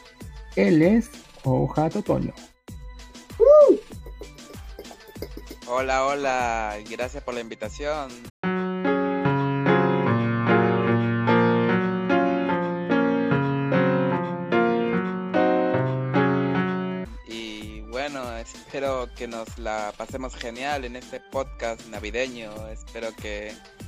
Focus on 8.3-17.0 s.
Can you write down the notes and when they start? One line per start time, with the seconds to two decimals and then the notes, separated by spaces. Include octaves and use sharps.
8.43 F#3
8.84 C#4 G#4
9.25 C#3
9.66 F#3 C4 F4 G#4
10.06 A#2
10.47 F#3 A#3 F4 G#4
10.87 A#2
11.27 F3 A#3
11.69 F#3
12.09 C#4 F4
12.49 F3
12.90 A#3 C#4
13.31 C#3
13.72 F#3 C4
14.12 F3
14.52 A#3 F4
14.93 F#3
15.34 C4 D#4 F#4
15.74 C3
16.14 F#3 C#4 G#4
16.55 F#3